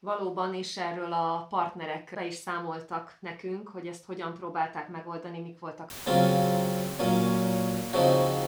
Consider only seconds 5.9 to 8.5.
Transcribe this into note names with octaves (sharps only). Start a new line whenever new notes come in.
C#3 F#3 C4 F4
A#2 F#3 C#4
C#3 F3 C4 D#4 F#4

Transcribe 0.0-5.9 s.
Valóban is erről a partnerekre is számoltak nekünk, hogy ezt hogyan próbálták megoldani, mik voltak